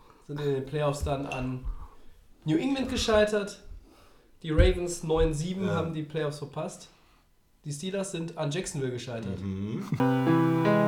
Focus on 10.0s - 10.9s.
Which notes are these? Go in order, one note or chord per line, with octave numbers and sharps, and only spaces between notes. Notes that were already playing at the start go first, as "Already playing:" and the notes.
Already playing: C3 B4
E3
G#3